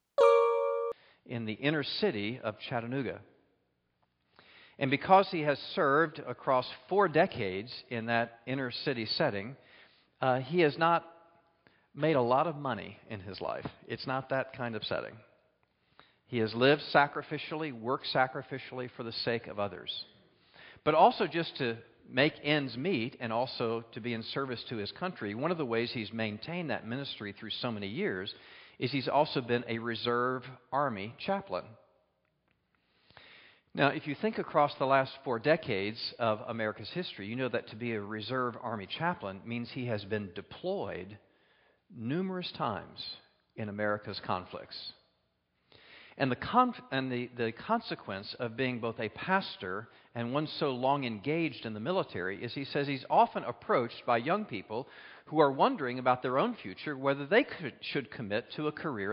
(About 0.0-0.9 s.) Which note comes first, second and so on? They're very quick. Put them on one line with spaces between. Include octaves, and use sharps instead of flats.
C#5 A#4 D6